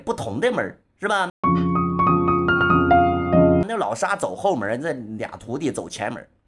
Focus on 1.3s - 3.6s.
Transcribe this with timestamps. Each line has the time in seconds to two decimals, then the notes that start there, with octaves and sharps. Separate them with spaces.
1.43 F2 C#3 F3 C#6
1.75 D#6
1.99 C#6
2.06 F2 C#3 F3 D#6
2.28 D#6
2.48 F6
2.61 F6
2.69 F2 C#3 F3 D#6
2.91 F5
3.33 F2 C#3 F3 D#5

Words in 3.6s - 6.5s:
那老沙走后门，这俩徒弟走前门。